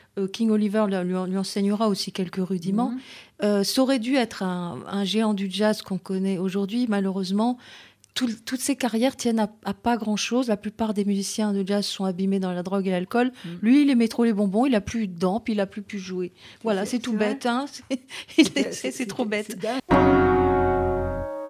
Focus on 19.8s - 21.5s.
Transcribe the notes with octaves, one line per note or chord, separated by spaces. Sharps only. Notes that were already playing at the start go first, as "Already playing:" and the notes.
E1 F2 C#3 F#3 C4 C#4 D#4 F#4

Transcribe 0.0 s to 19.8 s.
Euh, King Oliver lui, enseignera aussi quelques rudiments. Mhm. Euh, ça aurait dû être un, un géant du jazz qu'on connaît aujourd'hui. Malheureusement, toutes ces carrières tiennent à, pas grand-chose. La plupart des musiciens de jazz sont abîmés dans la drogue et l'alcool. Mm. Lui, il aimait trop les bonbons, il a plus de dents, puis il a plus pu jouer. Voilà, c'est tout bête. Hein c'est trop bête.